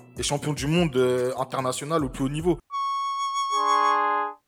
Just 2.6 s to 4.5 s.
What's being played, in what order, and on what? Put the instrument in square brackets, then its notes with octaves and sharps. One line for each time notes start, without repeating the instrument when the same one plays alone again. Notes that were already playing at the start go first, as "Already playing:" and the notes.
[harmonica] C#6
[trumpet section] D4 G#4 C6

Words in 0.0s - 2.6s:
et champion du monde euh, international au plus haut niveau.